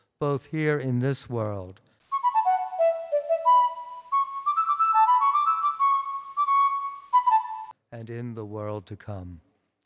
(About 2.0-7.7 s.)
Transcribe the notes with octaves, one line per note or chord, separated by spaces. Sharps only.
C#6
B5
A5
F#5
E5
D5
E5
B5
C#6
D6
E6
D6
E6
A5
B5
C#6
D6
E6
D6
C#6
D6
C#6
B5
B5
A5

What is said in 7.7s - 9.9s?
and in the world to come.